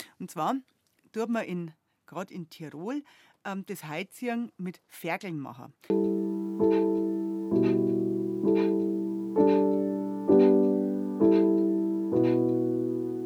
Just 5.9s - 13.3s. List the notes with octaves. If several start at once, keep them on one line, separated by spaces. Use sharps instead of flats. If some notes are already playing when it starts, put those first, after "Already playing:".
Already playing: G3 E4 A4
G3 E4 A4
B2 G3 E4
G3 E4 A4
G3 D4 A4
G3 B3 D4 G4
G3 E4 A4
B2 B3 E4